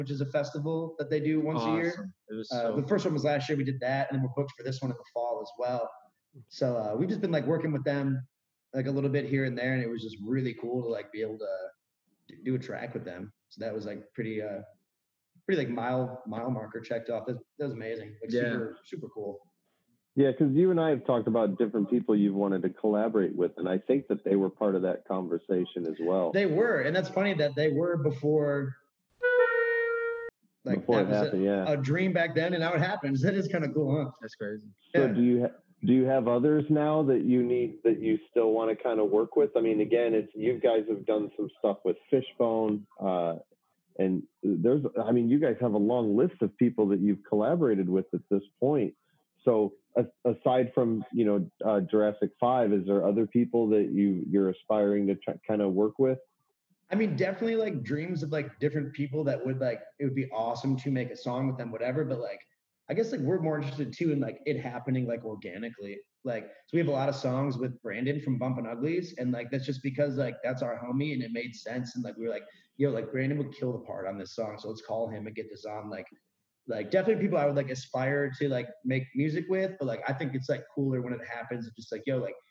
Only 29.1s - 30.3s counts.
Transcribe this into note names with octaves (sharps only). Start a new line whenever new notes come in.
B4
A#4